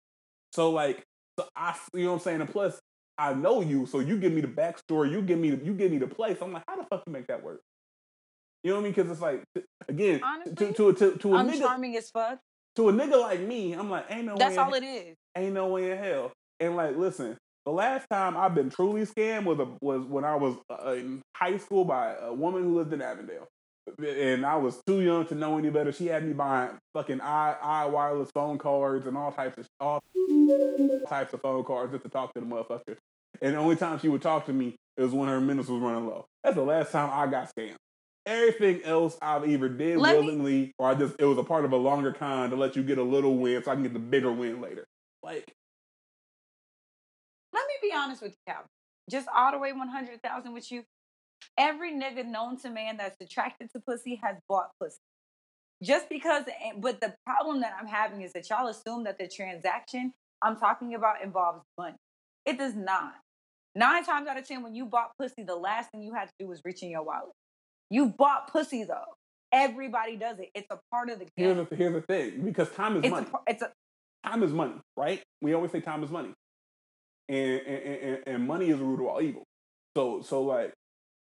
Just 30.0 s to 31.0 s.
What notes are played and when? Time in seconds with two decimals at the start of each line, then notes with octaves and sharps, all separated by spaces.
30.15 F#4
30.29 D4
30.48 C#5
30.60 C5
30.77 C#4
30.90 C5